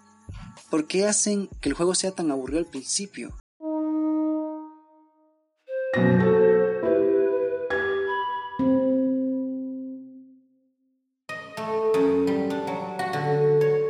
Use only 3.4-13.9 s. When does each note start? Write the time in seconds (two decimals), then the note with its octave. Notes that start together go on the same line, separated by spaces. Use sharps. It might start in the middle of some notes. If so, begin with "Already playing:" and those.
3.62 D#4
5.68 C5
5.94 F#2 B2 A#6
6.19 F#4 A4
6.83 E4 G4 B4
7.70 G4 G#6
8.07 B5
8.59 C4
11.29 D#5
11.57 A3
11.94 F#2
12.27 G3
12.50 D4
12.67 F#3
12.99 F#4
13.13 D3
13.61 C#5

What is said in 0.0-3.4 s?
¿Por qué hacen que el juego sea tan aburrido al principio?